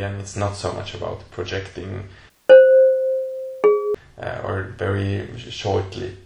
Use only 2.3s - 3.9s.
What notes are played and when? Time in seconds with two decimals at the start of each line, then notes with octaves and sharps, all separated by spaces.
2.49 C5
3.64 G#4